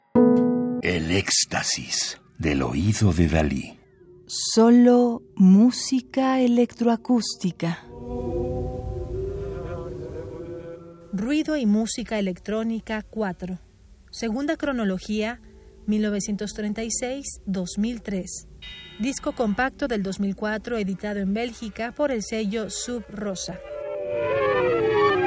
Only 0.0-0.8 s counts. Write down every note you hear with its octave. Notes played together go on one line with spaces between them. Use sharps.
A3 B3